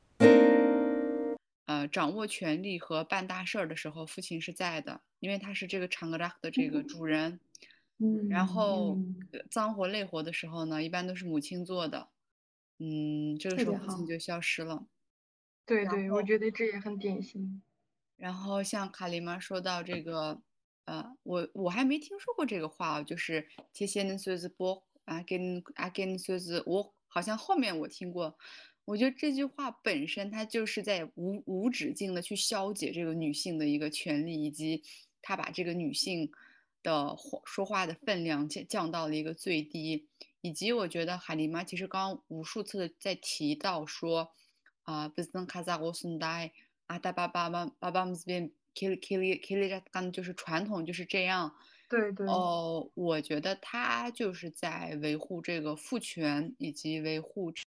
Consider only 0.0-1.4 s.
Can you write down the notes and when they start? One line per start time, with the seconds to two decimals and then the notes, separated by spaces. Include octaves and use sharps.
0.20 A#3 C4 D4 D#4 A#4